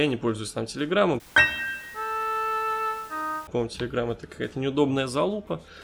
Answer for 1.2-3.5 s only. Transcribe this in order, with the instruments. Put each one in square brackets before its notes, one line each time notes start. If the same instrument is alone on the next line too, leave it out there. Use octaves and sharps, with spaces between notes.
[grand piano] G6 A#6 E7
[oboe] A4
D#4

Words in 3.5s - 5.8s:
По-моему, телеграм это какая-то неудобная залупа.